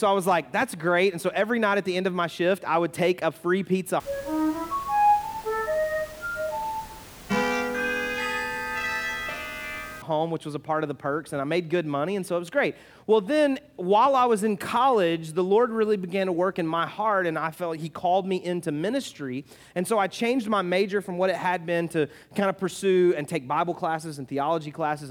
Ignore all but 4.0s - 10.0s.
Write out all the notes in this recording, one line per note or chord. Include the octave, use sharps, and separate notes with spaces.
C#5
D#4
E4
C#6
G#5
A5
A4
D#5
F6
D#5
A5
G#3 B3 G4 F5 F#6
D4 G#4 G6 D#7
A5 D#6 B6 C7
E5
D4 D#5